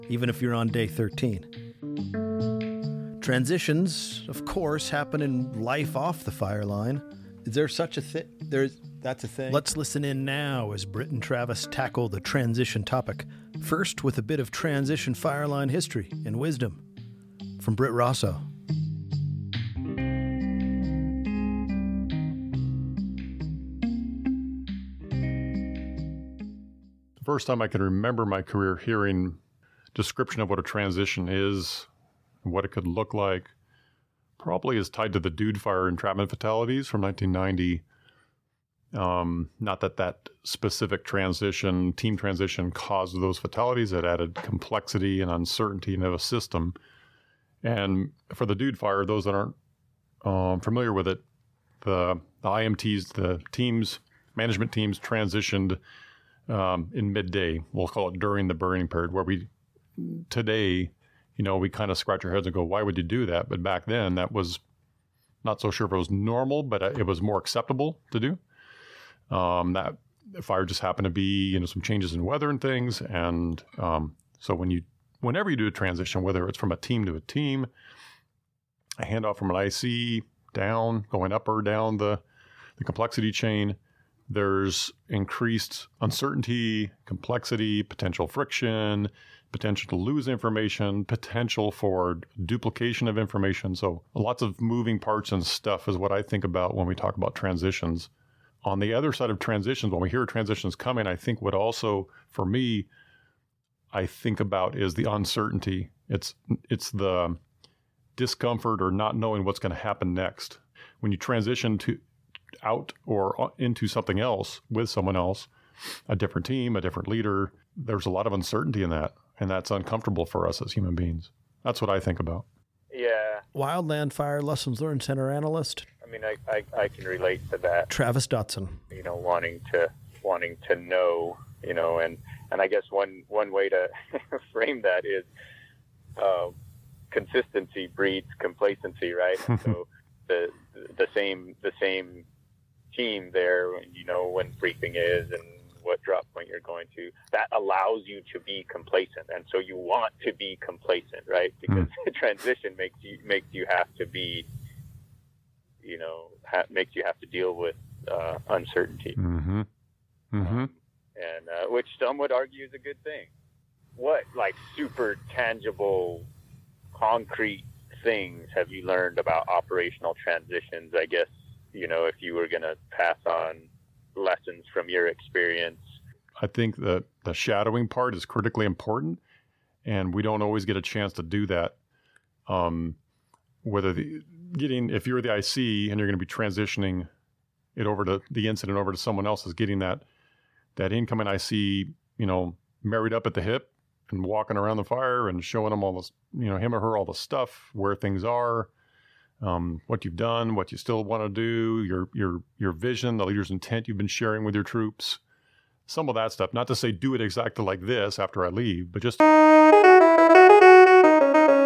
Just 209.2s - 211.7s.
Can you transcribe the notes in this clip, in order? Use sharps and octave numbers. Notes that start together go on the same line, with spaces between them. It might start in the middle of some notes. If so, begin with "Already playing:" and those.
Already playing: D#4
G#4
F#4
E4
E4
E4
F#4
G#4
F#4
F#4
D#4
C#4
D#4
C#4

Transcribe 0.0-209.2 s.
even if you're on day 13. Transitions, of course, happen in life off the fire line. Is there such a thing? There's that's a thing. Let's listen in now as Brit and Travis tackle the transition topic. First, with a bit of transition fireline history and wisdom from Brit Rosso. The first time I can remember my career hearing description of what a transition is what it could look like probably is tied to the Dude Fire entrapment fatalities from 1990. Um, not that that specific transition, team transition, caused those fatalities. It added complexity and uncertainty into a system. And for the Dude Fire, those that aren't um, familiar with it, the, the IMTs, the teams, management teams transitioned um, in midday. We'll call it during the burning period, where we today you know, we kind of scratch our heads and go, why would you do that? But back then, that was not so sure if it was normal, but uh, it was more acceptable to do. Um, that fire just happened to be, you know, some changes in weather and things. And um, so when you, whenever you do a transition, whether it's from a team to a team, a handoff from an IC down, going up or down the, the complexity chain, there's increased uncertainty, complexity, potential friction, potential to lose information, potential for duplication of information. So lots of moving parts and stuff is what I think about when we talk about transitions. On the other side of transitions, when we hear transitions coming, I think what also for me I think about is the uncertainty. It's it's the discomfort or not knowing what's going to happen next. When you transition to out or into something else with someone else, a different team, a different leader, there's a lot of uncertainty in that. And that's uncomfortable for us as human beings. That's what I think about. Yeah. Wildland Fire Lessons Learned Center analyst. I mean, I, I, I can relate to that. Travis Dotson. You know, wanting to wanting to know, you know, and, and I guess one, one way to frame that is uh, consistency breeds complacency, right? so the the same the same team there, you know, when briefing is and what drop point you're going to, that allows you to be complacent. And so you want to be complacent, right? Because mm. the transition makes you, makes you have to be, you know, ha- makes you have to deal with uh, uncertainty. Mm-hmm. Mm-hmm. Um, and uh, which some would argue is a good thing. What, like, super tangible, concrete things have you learned about operational transitions? I guess, you know, if you were going to pass on lessons from your experience? I think that the shadowing part is critically important, and we don't always get a chance to do that. Um, whether the getting if you're the IC and you're going to be transitioning it over to the incident over to someone else is getting that that incoming IC, you know, married up at the hip and walking around the fire and showing them all this, you know, him or her all the stuff where things are, um, what you've done, what you still want to do, your your your vision, the leader's intent you've been sharing with your troops. some of that stuff. Not to say do it exactly like this after I leave, but just